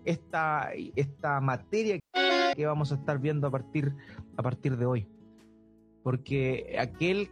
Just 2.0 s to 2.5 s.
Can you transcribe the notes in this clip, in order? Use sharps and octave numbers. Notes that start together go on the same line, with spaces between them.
C#4 F#4 F#5
F4 F5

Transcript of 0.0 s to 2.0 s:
esta, esta materia